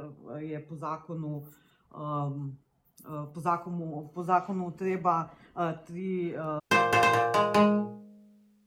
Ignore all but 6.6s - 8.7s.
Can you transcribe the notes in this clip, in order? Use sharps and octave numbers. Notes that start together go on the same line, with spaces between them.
A#2 C5
A#2 C5
C5
A#2
G#3
G#3